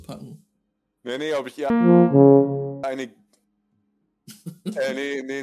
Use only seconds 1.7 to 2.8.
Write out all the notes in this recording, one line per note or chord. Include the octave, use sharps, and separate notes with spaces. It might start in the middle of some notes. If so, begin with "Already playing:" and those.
Already playing: A#3
F3
C#3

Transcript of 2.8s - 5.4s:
eine. äh, nee, nee,